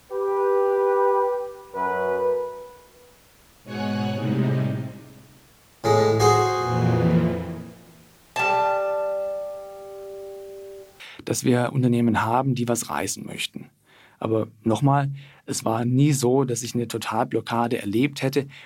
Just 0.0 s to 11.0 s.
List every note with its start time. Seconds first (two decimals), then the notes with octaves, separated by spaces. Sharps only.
0.12 G4 B4
1.75 F#2 B4
3.64 G#2 B2 C#5 F#5 G#5 F#6
4.15 A2 C3 G3 G#3 D#4
5.84 A2 G#3
6.20 F#4 G#4 C5
6.55 F2 A#2 E3
8.36 G3 A5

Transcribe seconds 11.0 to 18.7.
dass wir Unternehmen haben, die was reißen möchten. Aber nochmal, es war nie so, dass ich eine Totalblockade erlebt hätte.